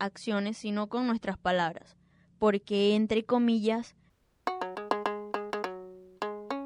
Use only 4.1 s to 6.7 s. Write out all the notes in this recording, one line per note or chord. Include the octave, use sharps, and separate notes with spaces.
F#4
F#3
G#3
G#3
G#3
G#3
G#3
F#3
G#3
C#4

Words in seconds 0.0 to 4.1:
acciones, sino con nuestras palabras. Porque, entre comillas,